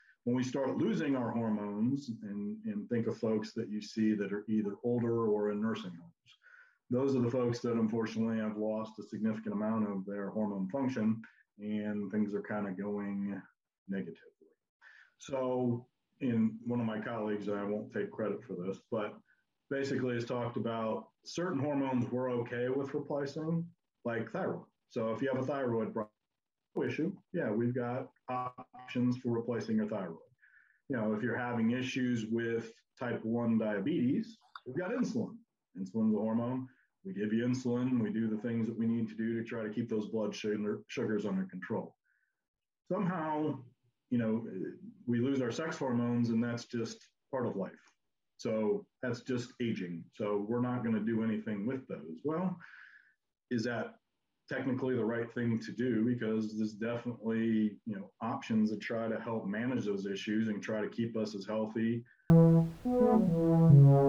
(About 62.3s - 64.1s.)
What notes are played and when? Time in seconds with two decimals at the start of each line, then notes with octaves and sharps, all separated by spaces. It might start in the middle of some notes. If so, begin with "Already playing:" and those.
Already playing: E3
62.85 B3
63.00 A3
63.13 F#3
63.27 E3
63.69 C#3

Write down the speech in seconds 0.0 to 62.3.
when we start losing our hormones and, and think of folks that you see that are either older or in nursing homes, those are the folks that unfortunately have lost a significant amount of their hormone function and things are kind of going negatively. So, in one of my colleagues, I won't take credit for this, but basically has talked about certain hormones we're okay with replacing, like thyroid. So, if you have a thyroid problem, issue, yeah, we've got options for replacing your thyroid. You know, if you're having issues with type 1 diabetes, we've got insulin. Insulin's a hormone. We give you insulin. We do the things that we need to do to try to keep those blood sugar, sugars under control. Somehow, you know, we lose our sex hormones, and that's just part of life. So that's just aging. So we're not going to do anything with those. Well, is that technically the right thing to do because there's definitely you know options to try to help manage those issues and try to keep us as healthy